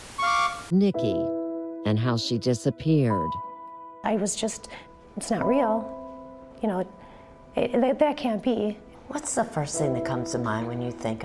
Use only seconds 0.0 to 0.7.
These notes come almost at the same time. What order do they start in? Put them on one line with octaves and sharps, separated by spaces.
C#6 F5 D6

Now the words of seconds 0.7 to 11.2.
Nikki, and how she disappeared. I was just, it's not real. You know, it, it, that can't be. What's the first thing that comes to mind when you think